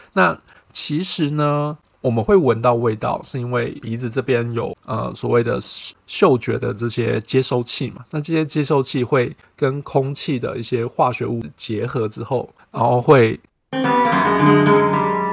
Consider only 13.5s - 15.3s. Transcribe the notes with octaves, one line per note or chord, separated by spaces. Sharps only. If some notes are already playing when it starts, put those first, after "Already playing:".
C4
G3 B3
A#3
F#2
G#3
D3
G#3
F#2 G#3
G3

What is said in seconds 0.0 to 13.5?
那其实呢，我们会闻到味道，是因为鼻子这边有呃所谓的嗅觉的这些接收器嘛。那这些接收器会跟空气的一些化学物结合之后，然后会。